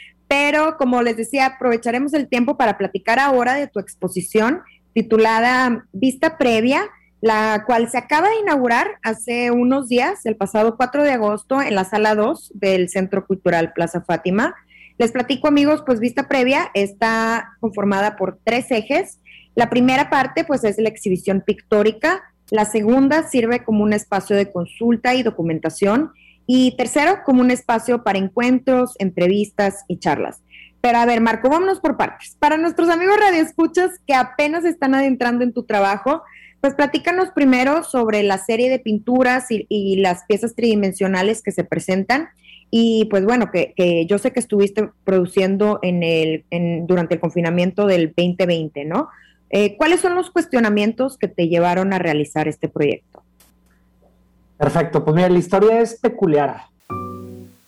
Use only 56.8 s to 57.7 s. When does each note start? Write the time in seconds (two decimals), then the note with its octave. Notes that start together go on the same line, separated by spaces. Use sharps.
56.90 G2 F#3 B3 D6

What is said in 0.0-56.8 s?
pero como les decía, aprovecharemos el tiempo para platicar ahora de tu exposición titulada Vista Previa, la cual se acaba de inaugurar hace unos días, el pasado 4 de agosto, en la sala 2 del Centro Cultural Plaza Fátima. Les platico amigos, pues vista previa está conformada por tres ejes. La primera parte pues es la exhibición pictórica, la segunda sirve como un espacio de consulta y documentación y tercero como un espacio para encuentros, entrevistas y charlas. Pero a ver, Marco, vámonos por partes. Para nuestros amigos radioescuchas que apenas están adentrando en tu trabajo, pues platícanos primero sobre la serie de pinturas y, y las piezas tridimensionales que se presentan y pues bueno, que, yo sé que estuviste produciendo en el, durante el confinamiento del 2020, ¿no? Eh, ¿Cuáles son los cuestionamientos que te llevaron a realizar este proyecto? Perfecto, pues mira, la historia es peculiar.